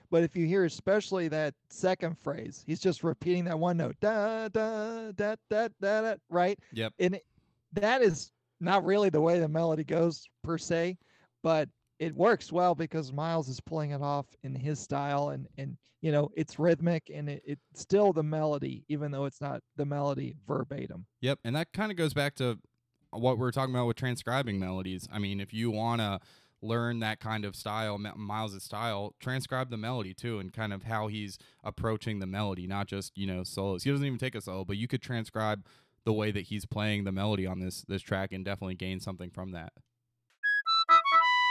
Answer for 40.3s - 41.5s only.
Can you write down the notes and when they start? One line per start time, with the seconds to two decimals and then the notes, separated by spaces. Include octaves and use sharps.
40.44 G#6
40.66 E6
40.89 E5 D#6
41.04 C#6
41.13 E5
41.20 B5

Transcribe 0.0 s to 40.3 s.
But if you hear especially that second phrase, he's just repeating that one note, da da da da da, da right? Yep. And it, that is not really the way the melody goes per se, but it works well because Miles is pulling it off in his style, and and you know it's rhythmic and it, it's still the melody, even though it's not the melody verbatim. Yep, and that kind of goes back to what we are talking about with transcribing melodies. I mean, if you want to learn that kind of style, Miles' style, transcribe the melody too, and kind of how he's approaching the melody, not just you know solos. He doesn't even take a solo, but you could transcribe the way that he's playing the melody on this this track and definitely gain something from that.